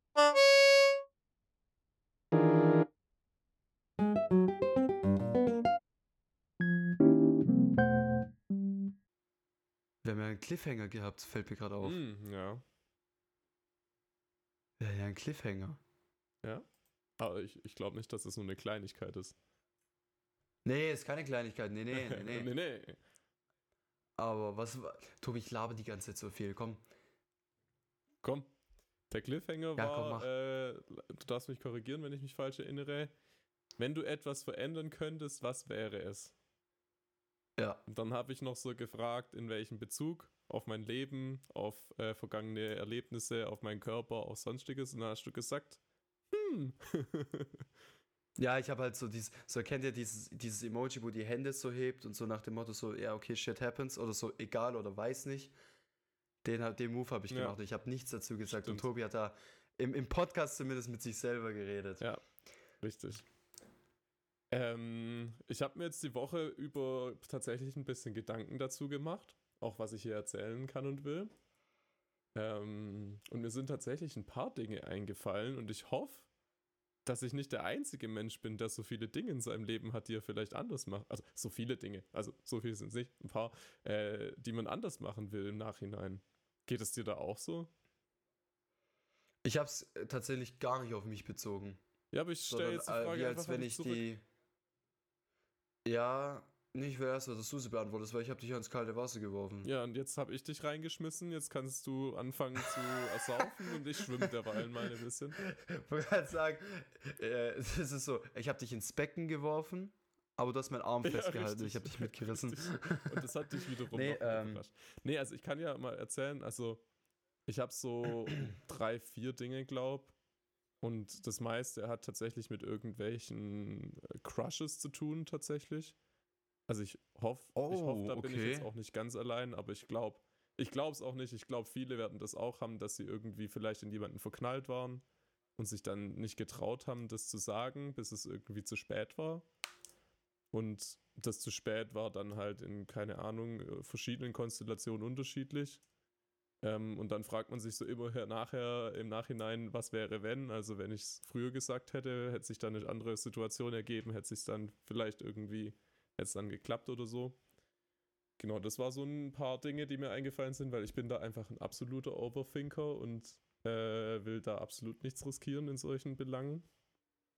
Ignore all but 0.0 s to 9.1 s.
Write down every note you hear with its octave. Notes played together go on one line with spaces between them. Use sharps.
D4
C#5
D#3 E3 D4 F4 G#4 A#4
G#3
E5
F#3
G4
C5
C4
G4
G2
A#2
B3
A#3
F5
F3 G#6
D#3 A#3 C#4 D#4 E4 G4
C3 F3 G3 A#3 C4
E2 B2 A3 C5 F#5 G6
G3